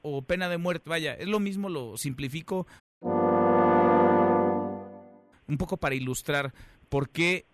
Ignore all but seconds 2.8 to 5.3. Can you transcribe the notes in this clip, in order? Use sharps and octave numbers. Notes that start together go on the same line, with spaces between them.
G2 F3 A#3 B3 D4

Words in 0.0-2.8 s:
o pena de muerte. Vaya, es lo mismo, lo simplifico